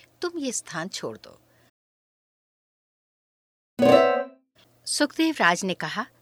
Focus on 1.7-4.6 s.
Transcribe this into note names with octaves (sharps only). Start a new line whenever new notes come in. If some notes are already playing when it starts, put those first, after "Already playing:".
B3 C4 C#5 D5 E5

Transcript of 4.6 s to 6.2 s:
सुखदेव राज ने कहा,